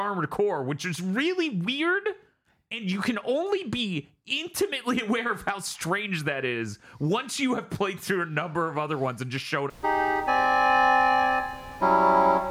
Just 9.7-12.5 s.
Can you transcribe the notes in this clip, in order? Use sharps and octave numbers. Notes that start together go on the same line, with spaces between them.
D#4 G4 G#4
C4 D5 G#5
F#3 G3 C#4 E4